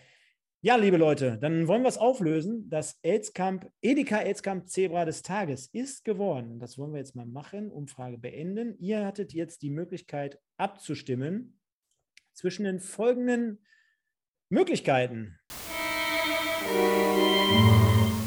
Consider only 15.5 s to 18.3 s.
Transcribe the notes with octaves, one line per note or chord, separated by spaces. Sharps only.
D#4 E4
G3 D#4 F#4 A#4 B6
C6
F#2 A2 A#5